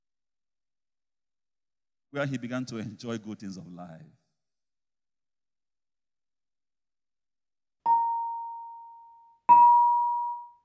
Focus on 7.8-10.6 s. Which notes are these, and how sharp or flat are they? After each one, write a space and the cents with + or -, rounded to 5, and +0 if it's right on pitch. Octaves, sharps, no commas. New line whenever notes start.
A#5 -10
A#5 +45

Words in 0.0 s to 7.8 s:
Where he began to enjoy good things of life.